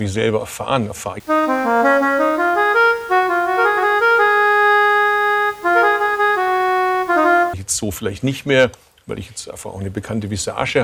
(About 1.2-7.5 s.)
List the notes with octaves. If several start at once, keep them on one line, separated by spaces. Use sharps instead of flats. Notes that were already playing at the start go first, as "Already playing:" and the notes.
D#4
C4
A#3
C#4
C#4
D#4
F4
G#4
A#4
F#4
F4
F#4
A#4
G#4
F#4
G#4
A#4
G#4
F4
A#4
G#4
G#4
G#4
F#4
F4
D#4
F4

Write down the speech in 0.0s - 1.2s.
ich selber erfahren. Erfahre